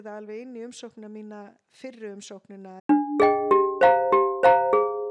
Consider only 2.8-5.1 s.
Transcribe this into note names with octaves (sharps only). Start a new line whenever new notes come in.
D4
G#4 D#5 G5
G4
C5 F5 A#5
G4
C5 F5 A#5
G#4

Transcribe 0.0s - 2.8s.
það alveg inn í umsóknina mína fyrru umsóknina